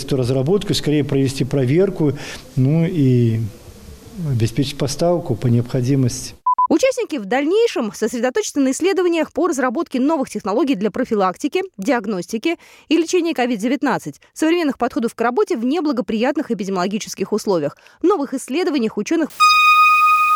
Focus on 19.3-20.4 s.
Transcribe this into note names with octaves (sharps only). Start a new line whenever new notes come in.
D#6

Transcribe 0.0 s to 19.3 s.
эту разработку, скорее провести проверку, ну и обеспечить поставку по необходимости. Участники в дальнейшем сосредоточатся на исследованиях по разработке новых технологий для профилактики, диагностики и лечения COVID-19, современных подходов к работе в неблагоприятных эпидемиологических условиях, новых исследованиях ученых